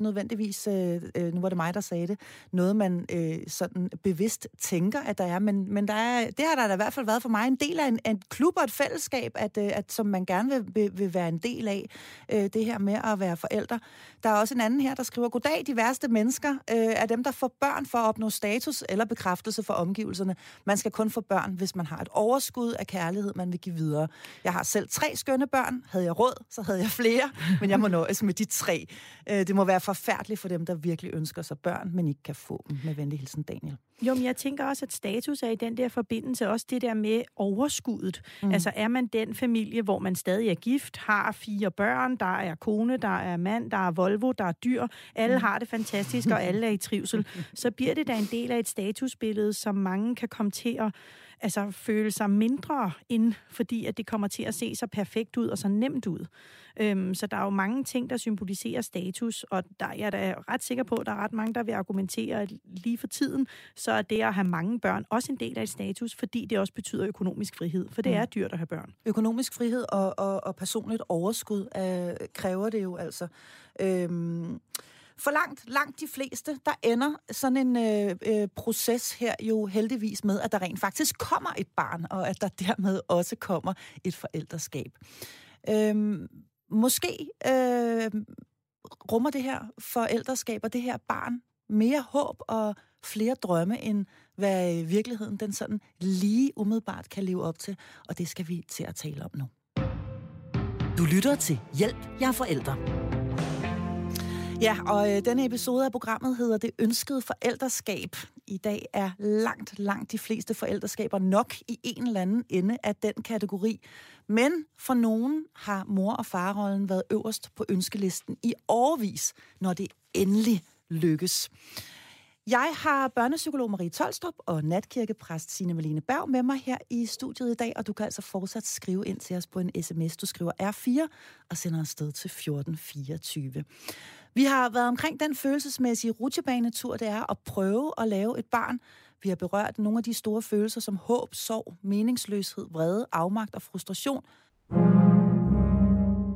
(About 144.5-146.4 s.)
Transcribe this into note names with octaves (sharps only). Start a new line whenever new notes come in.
B2 F3 G3 G#3
C2 F#2 G3 G#3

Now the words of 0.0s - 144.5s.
nødvendigvis, øh, øh, nu var det mig, der sagde det, noget man øh, sådan bevidst tænker, at der er, men, men der er, det har der da i hvert fald været for mig en del af en, en klub og et fællesskab, at, øh, at, som man gerne vil, vil, vil være en del af, øh, det her med at være forældre. Der er også en anden her, der skriver, Goddag, de værste mennesker øh, er dem, der får børn for at opnå status eller bekræftelse for omgivelserne. Man skal kun få børn, hvis man har et overskud af kærlighed, man vil give videre. Jeg har selv tre skønne børn. Havde jeg råd, så havde jeg flere, men jeg må nøjes med de tre. Øh, det må være forfærdeligt for dem, der virkelig ønsker sig børn, men ikke kan få dem. Med venlig hilsen, Daniel. Jo, men jeg tænker også, at status er i den der forbindelse også det der med overskuddet. Mm. Altså er man den familie, hvor man stadig er gift, har fire børn, der er kone, der er mand, der er Volvo, der er dyr, alle mm. har det fantastisk, og alle er i trivsel, så bliver det da en del af et statusbillede, som mange kan komme til at altså, føle sig mindre ind, fordi at det kommer til at se så perfekt ud og så nemt ud. Øhm, så der er jo mange ting, der symboliserer status, og der, jeg er da ret sikker på, at der er ret mange, der vil argumentere, at lige for tiden, så er det at have mange børn også en del af et status, fordi det også betyder økonomisk frihed, for det mm. er dyrt at have børn. Økonomisk frihed og, og, og personligt overskud øh, kræver det jo altså. Øhm for langt, langt de fleste, der ender sådan en øh, øh, proces her jo heldigvis med, at der rent faktisk kommer et barn, og at der dermed også kommer et forældreskab. Øhm, måske øh, rummer det her forældreskab og det her barn mere håb og flere drømme, end hvad øh, virkeligheden den sådan lige umiddelbart kan leve op til. Og det skal vi til at tale om nu. Du lytter til Hjælp, jeg er forældre. Ja, og øh, denne episode af programmet hedder Det ønskede forældreskab. I dag er langt, langt de fleste forældreskaber nok i en eller anden ende af den kategori. Men for nogen har mor- og farrollen været øverst på ønskelisten i årvis, når det endelig lykkes. Jeg har børnepsykolog Marie Tolstrup og natkirkepræst Signe Malene Berg med mig her i studiet i dag, og du kan altså fortsat skrive ind til os på en sms. Du skriver R4 og sender afsted til 1424. Vi har været omkring den følelsesmæssige rutsjebanetur, det er at prøve at lave et barn. Vi har berørt nogle af de store følelser som håb, sorg, meningsløshed, vrede, afmagt og frustration.